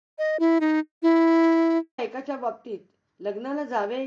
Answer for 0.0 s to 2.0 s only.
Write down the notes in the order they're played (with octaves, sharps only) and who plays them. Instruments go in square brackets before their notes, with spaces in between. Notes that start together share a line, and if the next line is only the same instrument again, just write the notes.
[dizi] D#5
E4
D#4
E4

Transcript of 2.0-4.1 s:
एकाच्या बाबतीत लग्नाला जावे